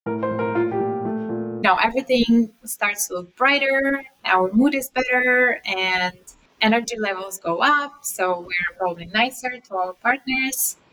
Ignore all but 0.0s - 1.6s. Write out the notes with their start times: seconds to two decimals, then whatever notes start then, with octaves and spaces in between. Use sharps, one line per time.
0.06 A2 A#4
0.23 C5
0.31 A2
0.39 A#4
0.55 A#2 F4
0.71 G4
0.80 A#2
1.05 A3
1.29 A#2